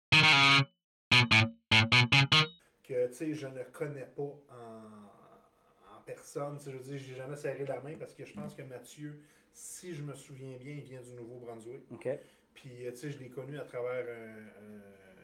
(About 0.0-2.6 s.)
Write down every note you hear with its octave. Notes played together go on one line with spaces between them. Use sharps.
D#3
D#3
C#3
B2
A2
A2
B2
C#3
D#3